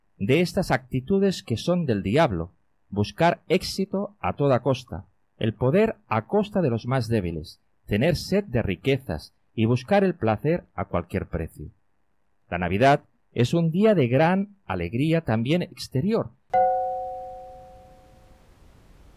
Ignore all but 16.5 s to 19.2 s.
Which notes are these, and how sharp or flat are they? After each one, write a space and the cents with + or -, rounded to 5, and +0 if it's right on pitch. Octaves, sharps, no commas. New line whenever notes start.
C5 +0 F#5 +5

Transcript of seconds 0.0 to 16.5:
de estas actitudes que son del diablo, buscar éxito a toda costa, el poder a costa de los más débiles, tener sed de riquezas y buscar el placer a cualquier precio. La Navidad es un día de gran alegría también exterior,